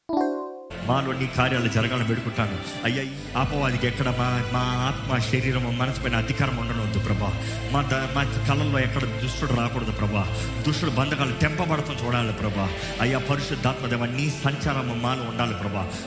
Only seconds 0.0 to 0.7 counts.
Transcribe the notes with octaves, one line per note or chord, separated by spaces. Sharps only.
D4 E4 F#4 C5